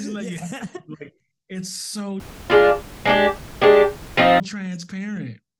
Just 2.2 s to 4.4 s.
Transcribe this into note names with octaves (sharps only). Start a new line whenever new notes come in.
G#3 D4 F4
G#3 D4 G4
G#3 D4 G4
F3 C4 D#4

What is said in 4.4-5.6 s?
transparent.